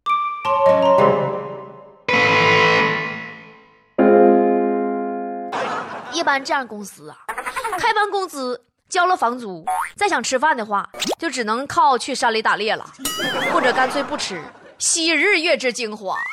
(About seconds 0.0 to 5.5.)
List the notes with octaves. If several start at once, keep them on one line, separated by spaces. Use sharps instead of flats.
D6 D7
C#5 A5 C6
F#3 C#4 D#5
A#5 C6
C#3 E3 G3 G#3 C4
A3 B4
G#3 C4 F4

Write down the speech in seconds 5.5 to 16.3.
一般这样公司啊，开完工资交了房租，再想吃饭的话，就只能靠去山里打猎了，或者干脆不吃。昔日月之精华，